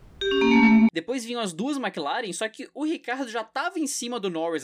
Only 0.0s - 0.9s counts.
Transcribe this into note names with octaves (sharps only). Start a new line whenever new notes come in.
G4
C#4
A#3
A3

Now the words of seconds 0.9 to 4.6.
Depois vinham as duas McLaren, só que o Ricardo já estava em cima do Norris